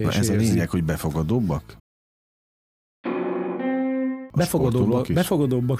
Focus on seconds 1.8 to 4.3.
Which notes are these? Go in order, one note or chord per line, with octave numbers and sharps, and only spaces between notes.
C#3 F3 F#3 B3
C4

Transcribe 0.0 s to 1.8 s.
Na és ez érzi. a lényeg, hogy befogadóbbak?